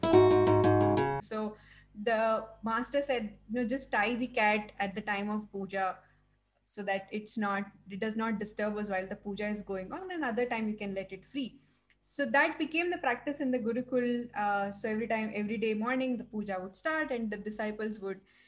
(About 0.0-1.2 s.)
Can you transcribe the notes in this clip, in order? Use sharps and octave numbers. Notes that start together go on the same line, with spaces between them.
E4
G#2 F#4
G#2
G#2
G#2
C#3
C#3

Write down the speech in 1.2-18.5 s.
So the master said, you know, just tie the cat at the time of puja so that it's not it does not disturb us while the puja is going on and another time you can let it free so that became the practice in the gurukul uh, so every time every day morning the puja would start and the disciples would